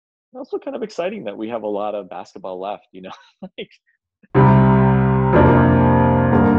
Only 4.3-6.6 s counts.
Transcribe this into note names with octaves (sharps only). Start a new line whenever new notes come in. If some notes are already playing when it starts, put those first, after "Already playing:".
C2 C3 G3
F2 C3 A#3 D4
G2 D3 A#3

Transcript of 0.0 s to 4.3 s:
also kind of exciting that we have a lot of basketball left. You know, like